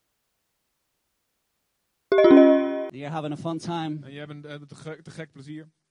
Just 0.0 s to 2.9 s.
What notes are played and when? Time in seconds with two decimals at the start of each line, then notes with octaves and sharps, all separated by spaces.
2.12 G4
2.18 D#5
2.24 F4
2.31 C#4
2.37 D#5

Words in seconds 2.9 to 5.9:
you're having a fun time, En je hebt een, eh, te, gek, te gek plezier.